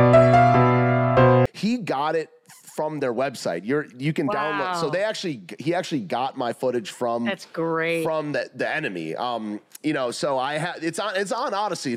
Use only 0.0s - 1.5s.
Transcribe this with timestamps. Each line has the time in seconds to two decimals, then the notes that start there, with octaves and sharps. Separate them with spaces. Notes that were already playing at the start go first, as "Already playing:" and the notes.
Already playing: B2 D5
0.13 E5
0.33 F5
0.54 B2
1.17 B2 C5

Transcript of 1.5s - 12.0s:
He got it from their website. You're you can download. So they actually he actually got my footage from That's great. from the, the enemy. Um, you know, so I had it's on it's on Odysee.